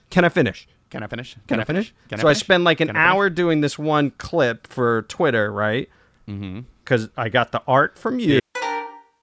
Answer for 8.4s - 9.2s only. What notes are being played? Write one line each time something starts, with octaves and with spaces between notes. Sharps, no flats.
B4
D4 G4 A#4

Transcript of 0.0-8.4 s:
Can I finish? Can I finish? Can I finish? Can so I finish? spend like an Can I hour doing this one clip for Twitter, right? Mm-hmm. Because I got the art from you.